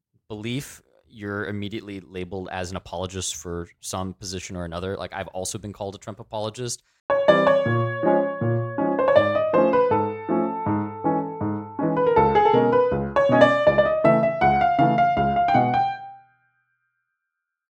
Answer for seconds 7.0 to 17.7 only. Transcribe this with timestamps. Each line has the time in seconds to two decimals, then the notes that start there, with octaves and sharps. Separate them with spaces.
7.10 C#5
7.28 E3 G3 C4 D5
7.47 C#5
7.66 A#2
8.03 F3 G#3 C#4
8.41 A#2
8.78 F3 G#3 C#4
8.99 C5
9.08 C#5
9.16 G#2 D5
9.35 D#5
9.53 F3 A3 C#4 C5
9.73 B4
9.91 G#2 A4
10.29 F3 A3 C#4
10.66 G#2
11.04 E3 G#3 C#4
11.41 G#2
11.79 E3 G#3 C#4
11.97 B4
12.07 A#4
12.16 C#2 A4
12.35 G#4
12.45 A4
12.53 B2 G#3 C#4 A#4
12.72 B4
12.91 C#2
13.16 C#5
13.29 B2 G#3 C#4 D#5
13.41 D5
13.67 C#2 D5
13.78 D5
13.85 D#5
14.04 C#3 E3 A3 E5
14.23 E5
14.41 C#2 F#5
14.61 F5
14.79 C#3 E3 A3 F5
14.98 F5
15.17 C#2 F5
15.36 F5
15.48 G5
15.54 B2 G#3 B3 F#5
15.74 G5